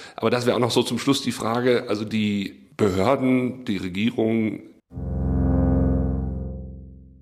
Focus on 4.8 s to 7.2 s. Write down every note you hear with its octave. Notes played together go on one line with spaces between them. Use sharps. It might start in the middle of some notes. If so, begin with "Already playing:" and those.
C2 F2